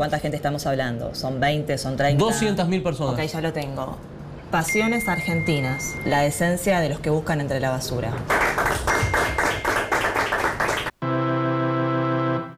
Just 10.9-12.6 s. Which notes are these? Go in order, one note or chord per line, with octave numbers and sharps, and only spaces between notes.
C3 E3